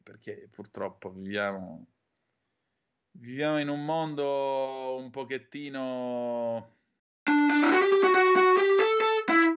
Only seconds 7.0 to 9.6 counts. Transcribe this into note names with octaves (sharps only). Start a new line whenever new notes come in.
D4
D4
E4
F#4
G4
G4
F#4
F#4
F#4
G4
A4
A4
E4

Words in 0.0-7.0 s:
perché purtroppo viviamo, viviamo in un mondo un pochettino,